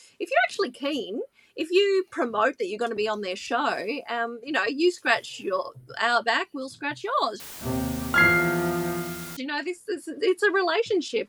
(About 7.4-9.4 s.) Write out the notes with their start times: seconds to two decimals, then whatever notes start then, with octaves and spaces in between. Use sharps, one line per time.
7.61 D#2 C3
8.14 E2 F3 F6 G#6 C7